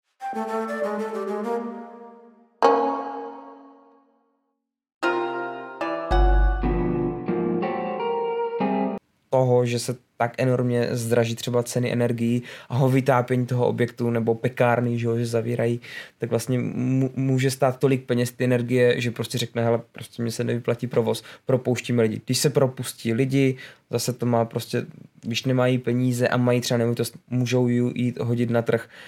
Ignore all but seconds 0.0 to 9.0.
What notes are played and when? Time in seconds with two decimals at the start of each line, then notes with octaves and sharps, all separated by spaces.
0.21 G5
0.34 A3
0.48 A3
0.68 D5
0.84 G#3
0.99 A4
1.14 G4
1.28 G#3
1.43 A#3
2.62 A#3 C#4
5.03 C3 F4 A#4
5.81 E3 D5
6.11 G1 C#4 F#5
6.63 B2 D3 F3 B3
7.28 G#2 F3 A#3 F#4
7.62 F#4 G4 A4 C5 C#5
8.00 A#4
8.60 G3 A3 C4 G#4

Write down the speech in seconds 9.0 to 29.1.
toho, že se tak enormně zdraží třeba ceny energií a ho vytápění toho objektu nebo pekárny, že, ho, že zavírají, tak vlastně může stát tolik peněz ty energie, že prostě řekne, hele, prostě mi se nevyplatí provoz, propouštíme lidi. Když se propustí lidi, zase to má prostě, když nemají peníze a mají třeba nemovitost, můžou ji jít hodit na trh.